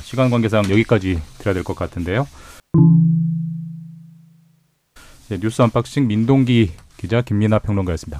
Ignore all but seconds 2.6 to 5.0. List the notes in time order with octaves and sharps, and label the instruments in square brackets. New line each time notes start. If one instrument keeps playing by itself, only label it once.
[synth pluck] C#3 E3